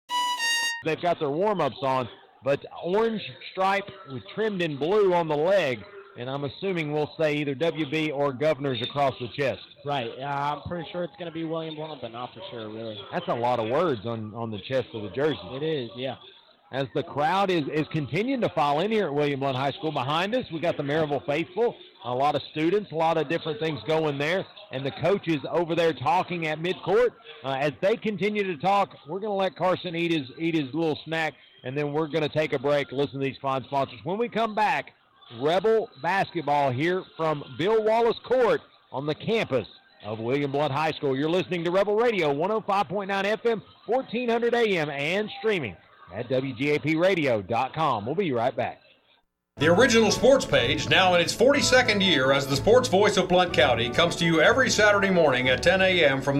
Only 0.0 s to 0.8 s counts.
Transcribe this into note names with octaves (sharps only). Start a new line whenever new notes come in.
B5
A#5